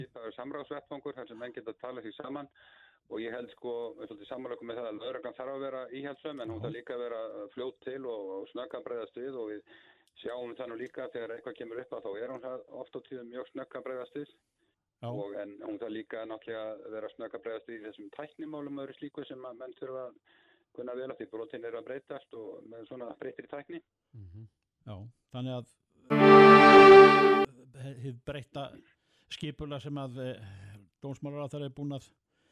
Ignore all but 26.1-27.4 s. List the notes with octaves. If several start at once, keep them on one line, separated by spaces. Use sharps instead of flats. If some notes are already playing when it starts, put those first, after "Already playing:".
Already playing: D3 A3 D4
G4